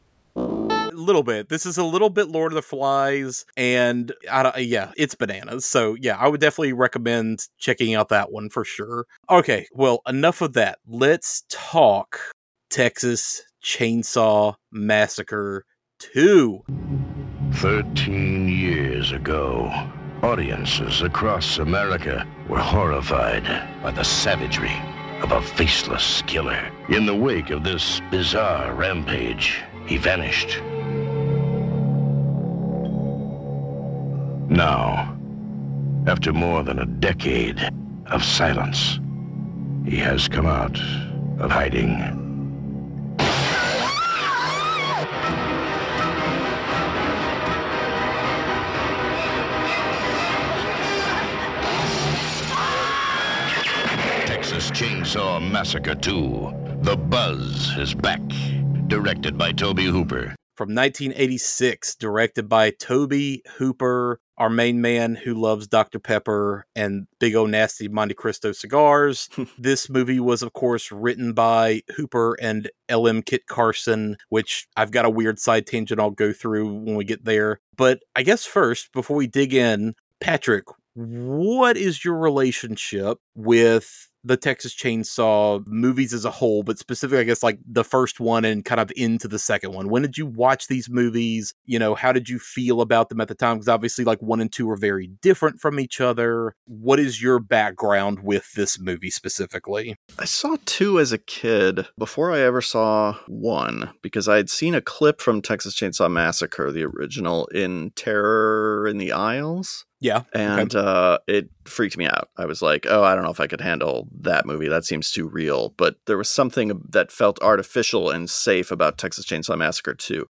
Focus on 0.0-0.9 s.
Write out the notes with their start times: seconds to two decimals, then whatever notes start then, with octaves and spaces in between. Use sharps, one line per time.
0.36 B1
0.48 A1
0.69 A4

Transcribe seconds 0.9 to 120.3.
a little bit. This is a little bit Lord of the Flies, and I don't, yeah, it's bananas. So yeah, I would definitely recommend checking out that one for sure. Okay, well, enough of that. Let's talk Texas Chainsaw Massacre Two. Thirteen years ago, audiences across America were horrified by the savagery of a faceless killer. In the wake of this bizarre rampage, he vanished. Now, after more than a decade of silence, he has come out of hiding. Texas Chainsaw Massacre 2. The Buzz is back. Directed by Tobe Hooper. From 1986, directed by Tobe Hooper, our main man who loves Dr. Pepper and Big O Nasty Monte Cristo cigars. this movie was, of course, written by Hooper and L.M. Kit Carson, which I've got a weird side tangent I'll go through when we get there. But I guess first, before we dig in, Patrick, what is your relationship with the Texas Chainsaw movies as a whole, but specifically, I guess, like the first one and kind of into the second one. When did you watch these movies? You know, how did you feel about them at the time? Because obviously, like one and two are very different from each other. What is your background with this movie specifically? I saw two as a kid before I ever saw one because I had seen a clip from Texas Chainsaw Massacre, the original, in Terror in the Aisles. Yeah. And okay. uh, it freaked me out. I was like, oh, I don't know if I could handle that movie. That seems too real. But there was something that felt artificial and safe about Texas Chainsaw Massacre 2.